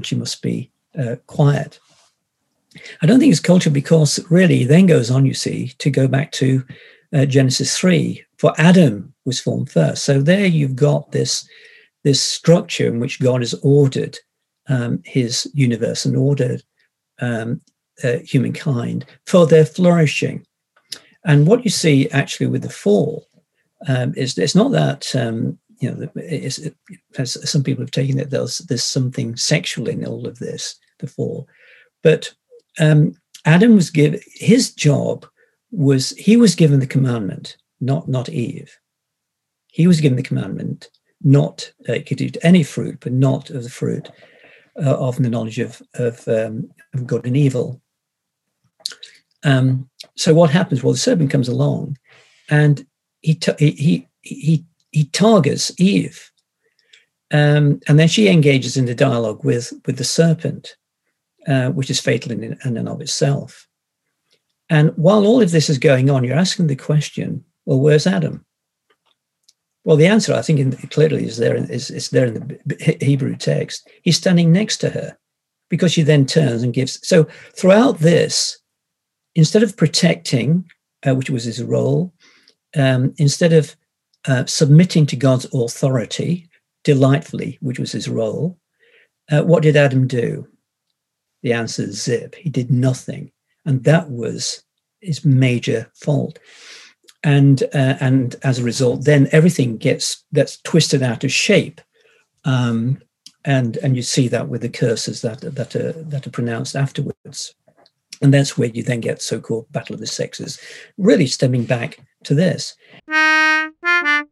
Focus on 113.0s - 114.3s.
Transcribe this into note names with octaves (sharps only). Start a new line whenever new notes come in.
D#4
F4
D4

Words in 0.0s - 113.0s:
She must be uh, quiet. I don't think it's culture because really then goes on, you see, to go back to uh, Genesis 3, for Adam was formed first. So there you've got this, this structure in which God has ordered um, his universe and ordered um, uh, humankind for their flourishing. And what you see actually with the fall um, is it's not that um, you know it, as some people have taken it there's there's something sexual in all of this the fall, but um, Adam was given his job was he was given the commandment, not not Eve. He was given the commandment not uh, could eat any fruit, but not of the fruit uh, of the knowledge of of, um, of good and evil. Um, so what happens? Well, the serpent comes along, and he t- he he he targets Eve, um, and then she engages in the dialogue with with the serpent, uh, which is fatal in, in and of itself. And while all of this is going on, you're asking the question, well, where's Adam? Well, the answer, I think, in, clearly is there. Is, is there in the Hebrew text. He's standing next to her, because she then turns and gives. So throughout this, instead of protecting, uh, which was his role, um, instead of uh, submitting to God's authority delightfully, which was his role, uh, what did Adam do? The answer is zip. He did nothing. And that was his major fault. And uh, and as a result, then everything gets that's twisted out of shape. Um, and and you see that with the curses that that are that are pronounced afterwards. And that's where you then get so-called battle of the sexes, really stemming back to this.